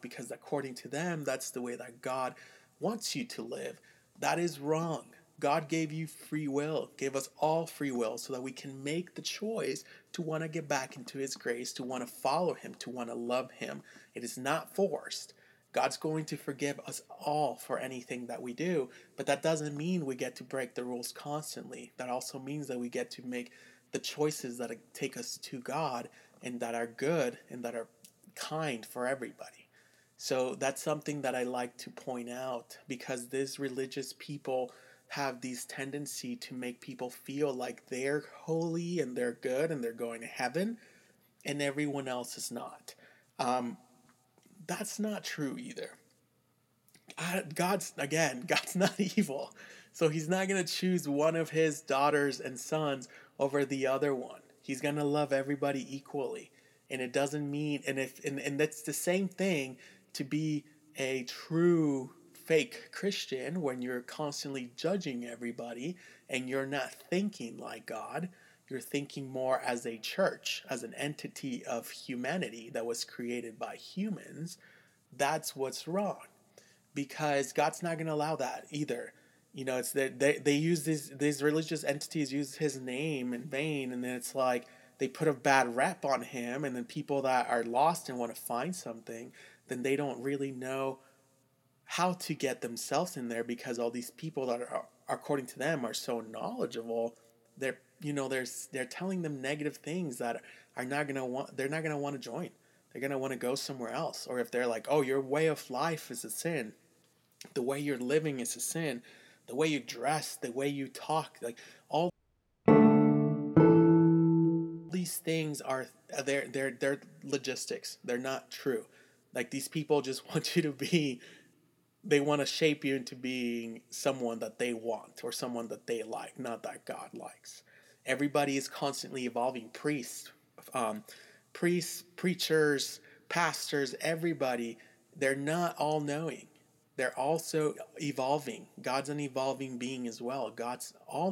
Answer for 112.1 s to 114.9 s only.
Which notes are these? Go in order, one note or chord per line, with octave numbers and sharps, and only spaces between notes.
D3 A3
E3 A4